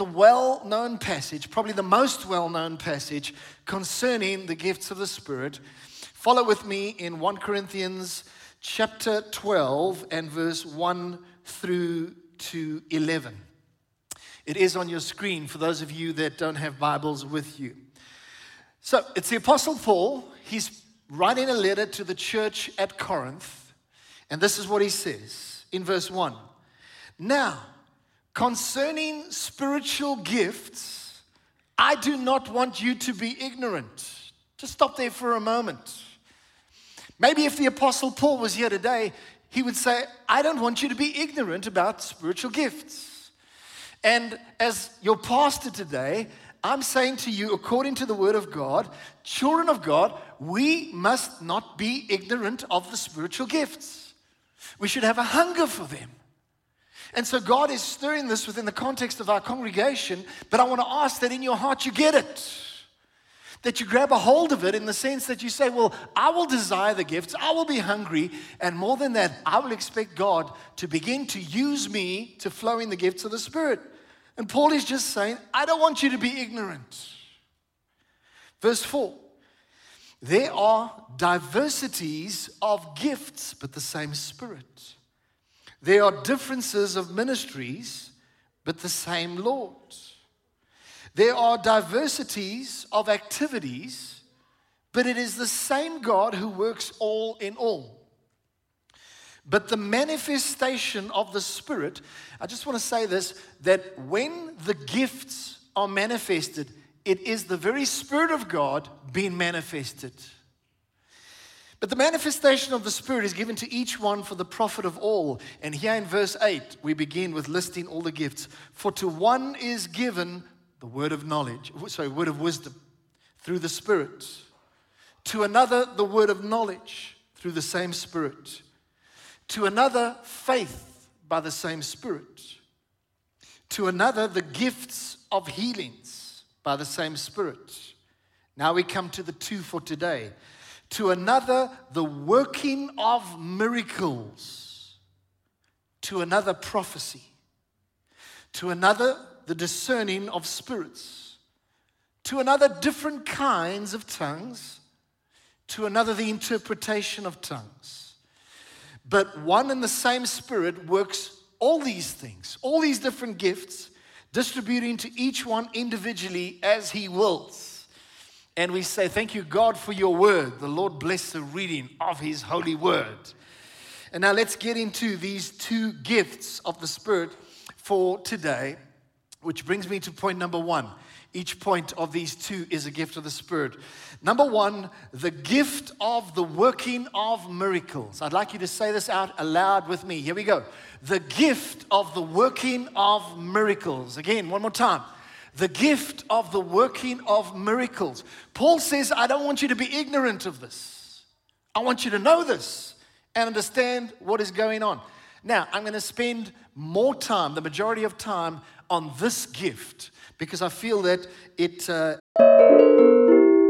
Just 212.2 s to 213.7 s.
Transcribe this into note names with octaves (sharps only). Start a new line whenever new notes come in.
E5
A#3 C#5 D#5
A#4 C5
D4 F#4 A4
A#4 C5
B3 A#4 C5
E4 G4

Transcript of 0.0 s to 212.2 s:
well known passage, probably the most well known passage concerning the gifts of the Spirit. Follow with me in 1 Corinthians chapter 12 and verse 1 through to 11. It is on your screen for those of you that don't have Bibles with you. So it's the Apostle Paul. He's writing a letter to the church at Corinth. And this is what he says in verse 1. Now, concerning spiritual gifts, I do not want you to be ignorant. Just stop there for a moment. Maybe if the Apostle Paul was here today, he would say, I don't want you to be ignorant about spiritual gifts. And as your pastor today, I'm saying to you, according to the word of God, children of God, we must not be ignorant of the spiritual gifts. We should have a hunger for them. And so God is stirring this within the context of our congregation, but I want to ask that in your heart you get it. That you grab a hold of it in the sense that you say, Well, I will desire the gifts, I will be hungry, and more than that, I will expect God to begin to use me to flow in the gifts of the Spirit. And Paul is just saying, I don't want you to be ignorant. Verse 4 There are diversities of gifts, but the same Spirit. There are differences of ministries, but the same Lord. There are diversities of activities, but it is the same God who works all in all. But the manifestation of the Spirit, I just want to say this that when the gifts are manifested, it is the very Spirit of God being manifested. But the manifestation of the Spirit is given to each one for the profit of all. And here in verse 8, we begin with listing all the gifts. For to one is given the word of knowledge, sorry, word of wisdom through the Spirit. To another, the word of knowledge through the same Spirit to another, faith by the same Spirit. To another, the gifts of healings by the same Spirit. Now we come to the two for today. To another, the working of miracles. To another, prophecy. To another, the discerning of spirits. To another, different kinds of tongues. To another, the interpretation of tongues but one and the same Spirit works all these things, all these different gifts, distributing to each one individually as He wills. And we say, Thank you, God, for your word. The Lord bless the reading of His holy word. And now let's get into these two gifts of the Spirit for today, which brings me to point number one. Each point of these two is a gift of the Spirit. Number one, the gift of the working of miracles. I'd like you to say this out aloud with me. Here we go. The gift of the working of miracles. Again, one more time. The gift of the working of miracles. Paul says, I don't want you to be ignorant of this. I want you to know this and understand what is going on. Now, I'm going to spend more time, the majority of time, on this gift because I feel that it uh,